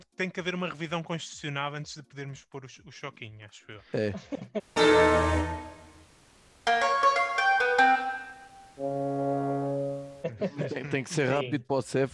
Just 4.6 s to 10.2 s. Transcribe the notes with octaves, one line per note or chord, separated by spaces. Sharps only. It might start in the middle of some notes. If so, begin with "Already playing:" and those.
E2 A#2 D#4 A4
A#3
C#5
C#5
F5
G5
B3
C4
C#3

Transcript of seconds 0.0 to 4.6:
tem que haver uma revisão constitucional antes de podermos pôr o, cho- o choquinho, acho eu. É.